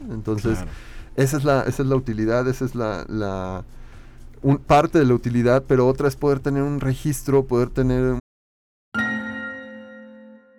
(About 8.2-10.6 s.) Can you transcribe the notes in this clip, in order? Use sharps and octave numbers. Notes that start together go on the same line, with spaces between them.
A3 C4 F#5 F6 A#6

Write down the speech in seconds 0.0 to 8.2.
Entonces... Claro esa es la, esa es la utilidad, esa es la, la un, parte de la utilidad, pero otra es poder tener un registro, poder tener un,